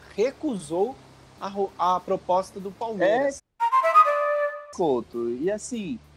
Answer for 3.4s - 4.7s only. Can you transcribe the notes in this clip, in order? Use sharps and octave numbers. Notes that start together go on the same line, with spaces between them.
A#5
C6
E5
D#6
D5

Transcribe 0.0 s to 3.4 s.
recusou a, a proposta do Palmeiras.